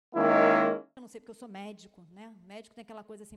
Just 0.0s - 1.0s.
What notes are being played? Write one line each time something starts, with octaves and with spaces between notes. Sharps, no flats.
D#3 G#3 A#3 C#4 E4